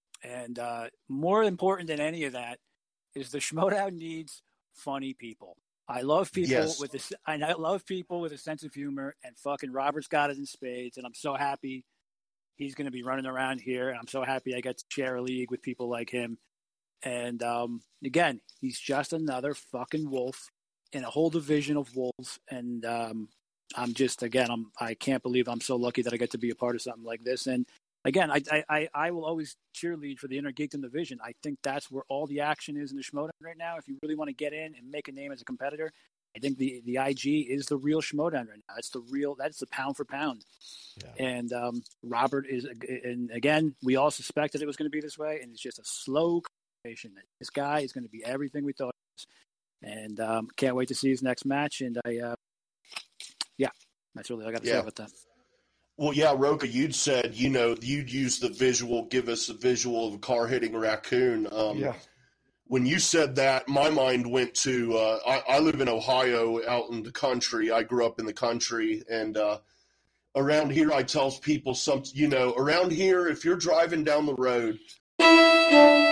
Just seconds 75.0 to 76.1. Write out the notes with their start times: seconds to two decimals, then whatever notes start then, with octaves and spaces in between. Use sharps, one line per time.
75.20 E4 E5
75.71 D4 E5